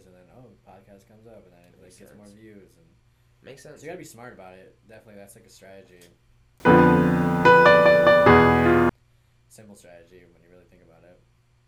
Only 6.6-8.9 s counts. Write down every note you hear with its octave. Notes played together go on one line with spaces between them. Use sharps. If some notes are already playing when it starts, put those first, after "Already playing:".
F2 D3 F3 B3 B4
B4
D5
D5
D5
E2 B2 B3 G#4
F4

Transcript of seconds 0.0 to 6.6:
And then oh, podcast comes up, and then it like gets more views, and Makes sense. so you gotta be smart about it. Definitely, that's like a strategy,